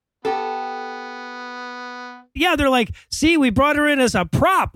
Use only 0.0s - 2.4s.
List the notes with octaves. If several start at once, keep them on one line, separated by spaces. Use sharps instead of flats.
B3 G4 A4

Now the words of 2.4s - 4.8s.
Yeah, they're like, see, we brought her in as a prop.